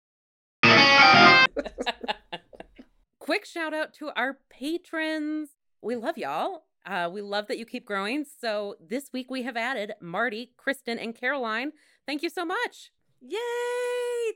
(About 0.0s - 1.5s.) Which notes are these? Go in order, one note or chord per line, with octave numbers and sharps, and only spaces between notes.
A#2 A3
C#4
C#4 G5
B2 F5
C5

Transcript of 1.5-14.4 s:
Quick shout out to our patrons. We love y'all. Uh, we love that you keep growing. So this week we have added Marty, Kristen, and Caroline. Thank you so much. Yay!